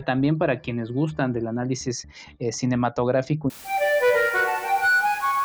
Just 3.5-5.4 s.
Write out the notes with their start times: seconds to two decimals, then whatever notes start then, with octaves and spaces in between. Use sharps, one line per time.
3.66 G5
3.80 D5
4.01 B4
4.13 A#4
4.33 F#4
4.45 A5
4.63 G5
4.80 F#6
5.02 G#5
5.22 C#6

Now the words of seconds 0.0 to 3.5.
también para quienes gustan del análisis eh, cinematográfico,